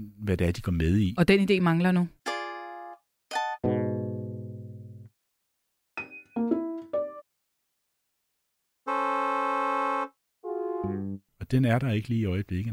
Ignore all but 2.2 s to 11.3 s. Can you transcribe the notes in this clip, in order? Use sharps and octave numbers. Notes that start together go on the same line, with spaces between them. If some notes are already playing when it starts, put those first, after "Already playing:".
F4 G#4 D5
D#5 F#5 A5
G#2 B2
D#7
A#3
E4
D5
C#4 A4 C5
F4 F#4 G#4
G2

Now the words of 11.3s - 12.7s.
Og den er der ikke lige i øjeblikket.